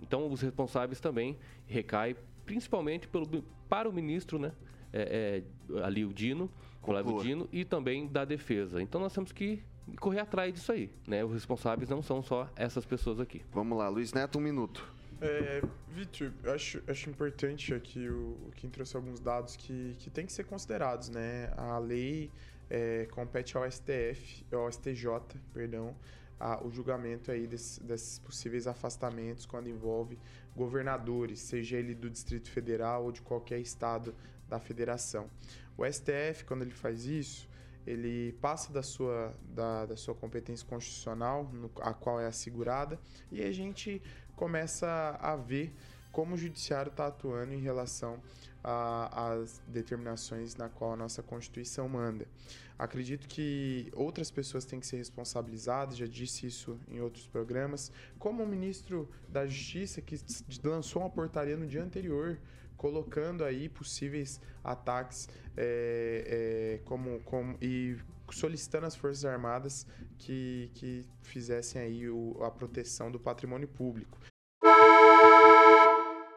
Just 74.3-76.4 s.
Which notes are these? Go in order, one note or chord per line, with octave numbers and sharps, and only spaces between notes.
E4 A4